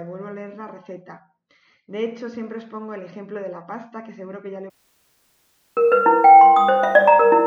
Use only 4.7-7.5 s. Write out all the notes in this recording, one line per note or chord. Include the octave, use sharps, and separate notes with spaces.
A#4
B4
E4
G5
C6
D#6
C5
E5
D5
A#5
A#4
E4